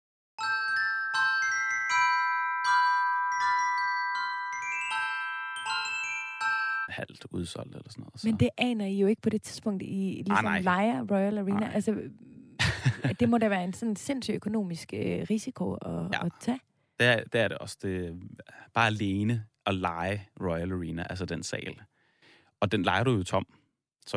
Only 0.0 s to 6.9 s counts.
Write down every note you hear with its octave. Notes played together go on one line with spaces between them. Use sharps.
A5 E6 G6
G6
A6
A5 C6 E6 G6
C7
B6
C7
B5 E6 G6 D7
B5 D6 F6 G6
B6
B5 D6 F6 A6
B6
G6
C6 F6
C7
D7
E7
F7
A5 E6 G6 G7
G7
A5 C6 F6 F7
E7
D7
A5 E6 G6